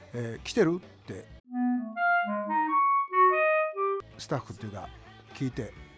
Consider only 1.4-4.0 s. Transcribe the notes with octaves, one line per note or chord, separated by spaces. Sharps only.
B3
A3
F5
G#3
D#4
C#6
F#4
D#5
G4